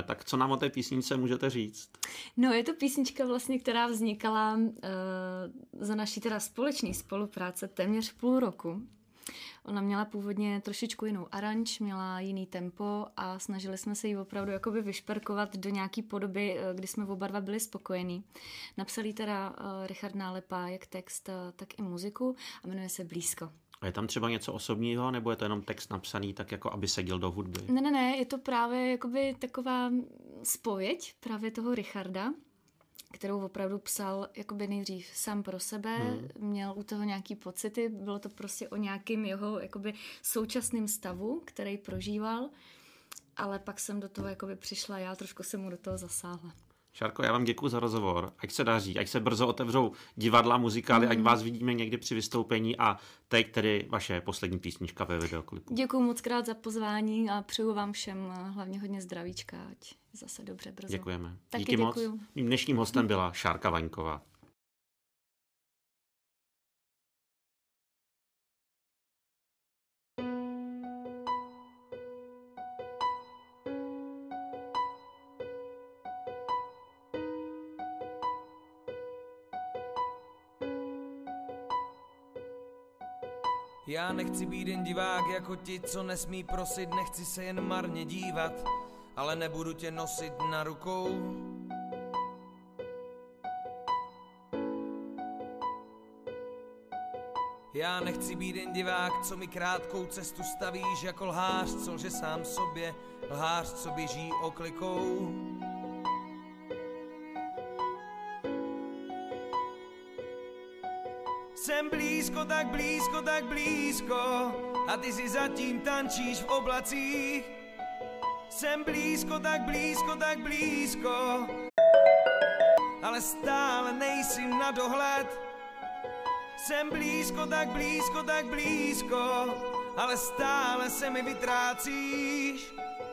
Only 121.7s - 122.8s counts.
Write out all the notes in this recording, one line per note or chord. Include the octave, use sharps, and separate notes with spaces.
E5
C#5
F#5
C5
D5
E5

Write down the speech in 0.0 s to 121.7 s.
Tak co nám o té písničce můžete říct? No, je to písnička vlastně, která vznikala uh, za naší teda společný spolupráce téměř půl roku. Ona měla původně trošičku jinou aranž, měla jiný tempo a snažili jsme se ji opravdu jakoby vyšperkovat do nějaký podoby, eh, kdy jsme oba dva byli spokojení. Napsali teda uh, Richard Nálepa jak text, tak i muziku a jmenuje se Blízko. A je tam třeba něco osobního, nebo je to jenom text napsaný tak, jako aby seděl do hudby? Ne, ne, ne, je to právě jakoby taková spověď právě toho Richarda, kterou opravdu psal jakoby nejdřív sám pro sebe, hmm. měl u toho nějaký pocity, bylo to prostě o nějakým jeho jakoby současným stavu, který prožíval ale pak jsem do toho jakoby přišla já, trošku jsem mu do toho zasáhla. Šárko, já vám děkuji za rozhovor. Ať se daří, ať se brzo otevřou divadla, muzikály, mm. ať vás vidíme někdy při vystoupení a teď tedy vaše poslední písnička ve videoklipu. Děkuji moc krát za pozvání a přeju vám všem hlavně hodně zdravíčka, ať zase dobře brzo. Děkujeme. Taky Díky děkuju. moc. Mým dnešním hostem byla Šárka Vaňková. Já nechci být jen divák jako ti, co nesmí prosit, nechci se jen marně dívat, ale nebudu tě nosit na rukou. Já nechci být jen divák, co mi krátkou cestu stavíš jako lhář, co lže sám sobě, lhář, co běží oklikou. Jsem blízko, tak blízko, tak blízko a ty si zatím tančíš v oblacích. Jsem blízko, tak blízko, tak blízko,